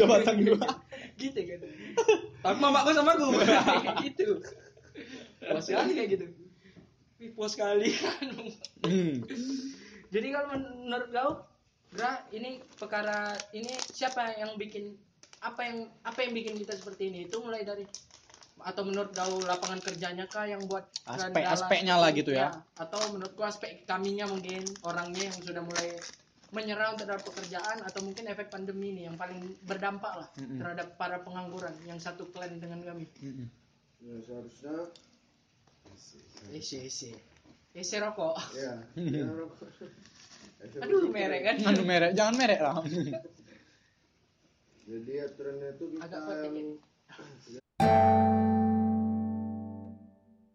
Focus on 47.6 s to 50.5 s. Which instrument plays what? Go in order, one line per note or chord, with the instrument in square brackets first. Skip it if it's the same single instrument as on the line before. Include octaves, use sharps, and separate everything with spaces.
[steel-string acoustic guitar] G2 A3 G5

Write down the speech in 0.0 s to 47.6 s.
jabatan gua gitu kan. Tapi mama gue sama gue gitu. Puas sekali kayak gitu. Wih, puas sekali kan. Hmm. Jadi kalau menurut kau, Gra, ini perkara ini siapa yang bikin apa yang apa yang bikin kita seperti ini? Itu mulai dari atau menurut kau lapangan kerjanya kah yang buat Aspek- aspeknya lah gitu ya. Atau menurutku aspek kaminya mungkin orangnya yang sudah mulai menyerah untuk dapat pekerjaan atau mungkin efek pandemi ini yang paling berdampak lah Mm-mm. terhadap para pengangguran yang satu klan dengan kami. Mm-mm. Ya seharusnya Isi isi. Isi rokok. ya. ya Aduh merek kan. Anu merek, jangan merek lah. Jadi aturannya itu kita Agak yang jadi